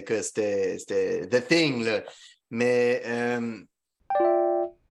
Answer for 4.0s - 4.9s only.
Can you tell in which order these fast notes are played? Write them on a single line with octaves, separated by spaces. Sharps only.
G5 D5 F4 E5